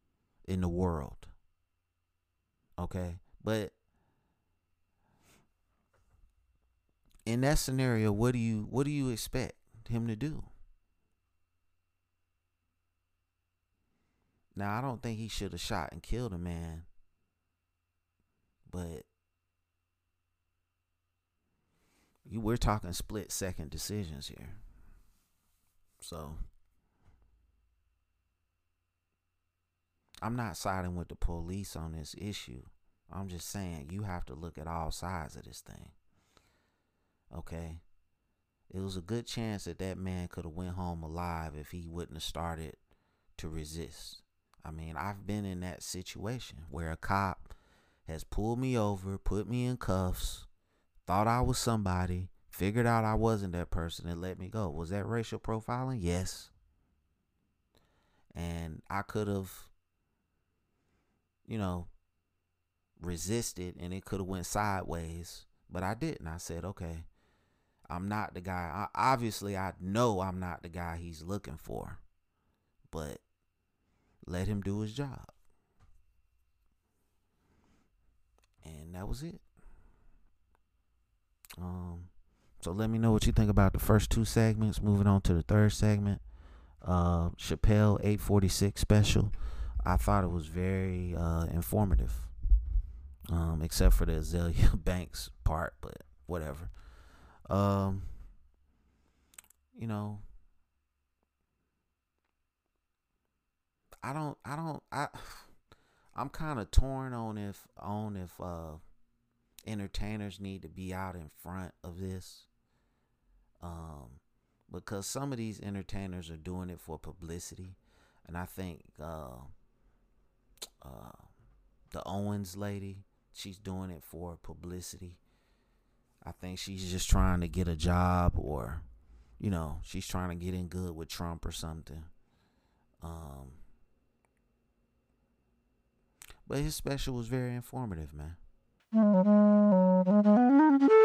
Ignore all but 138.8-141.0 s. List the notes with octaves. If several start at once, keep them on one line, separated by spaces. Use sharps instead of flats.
A3
G#3
F#3
G#3
F#3
F#3
G#3
G#3
B3
C#4
D#4
C#4
C#4
A4